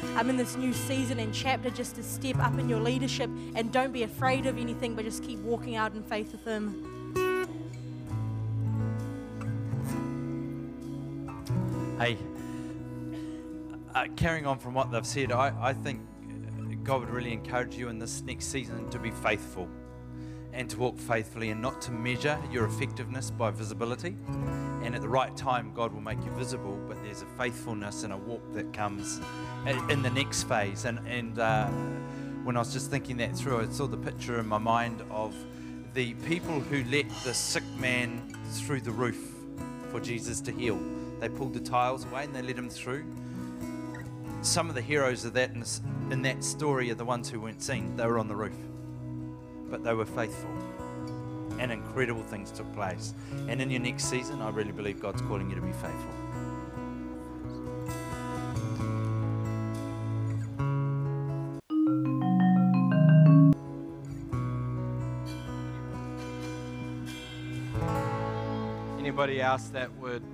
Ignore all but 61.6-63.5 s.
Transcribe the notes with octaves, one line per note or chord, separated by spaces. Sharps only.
D#4
C3
C4
F#3
F#3
C3
C4
D#3
D#3
C#4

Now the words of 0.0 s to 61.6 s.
um, in this new season and chapter, just to step up in your leadership and don't be afraid of anything, but just keep walking out in faith with Him. Hey, uh, carrying on from what they've said, I, I think God would really encourage you in this next season to be faithful and to walk faithfully and not to measure your effectiveness by visibility. And at the right time, God will make you visible, but there's a faithfulness and a walk that comes in in the next phase. And, and uh, when I was just thinking that through, I saw the picture in my mind of the people who let the sick man through the roof for Jesus to heal. They pulled the tiles away and they let him through. Some of the heroes of that in, that story are the ones who weren't seen. They were on the roof, but they were faithful, and incredible things took place. And in your next season, I really believe God's calling you to be faithful.